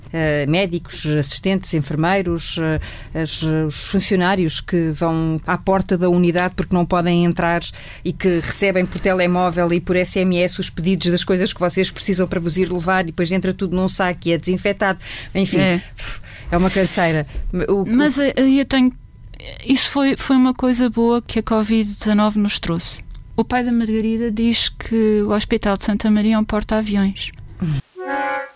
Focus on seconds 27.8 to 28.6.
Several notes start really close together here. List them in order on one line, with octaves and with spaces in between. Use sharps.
F#4 C5 C#4 D4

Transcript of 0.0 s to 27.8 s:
Eh, médicos, assistentes, enfermeiros, eh, as- os funcionários que vão à porta da unidade porque não podem entrar e que recebem por telemóvel e por SMS os pedidos das coisas que vocês precisam para vos ir levar e depois entra tudo num saco e é desinfetado. Enfim, é, É. uma canseira. O- Mas eh, eu tenho. Isso foi, foi uma coisa boa que a Covid-19 nos trouxe. O pai da Margarida diz que o Hospital de Santa Maria é um porta-aviões.